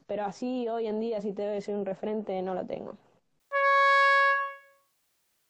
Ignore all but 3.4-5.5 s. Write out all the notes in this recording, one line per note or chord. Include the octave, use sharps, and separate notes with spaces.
C#5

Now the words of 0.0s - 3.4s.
Pero así, hoy en día, si te debe ser un referente, no lo tengo.